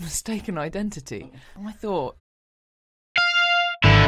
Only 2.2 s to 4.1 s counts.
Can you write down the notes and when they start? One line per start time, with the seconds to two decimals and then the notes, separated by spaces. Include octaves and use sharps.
3.18 F5
3.84 G#1 D3 E4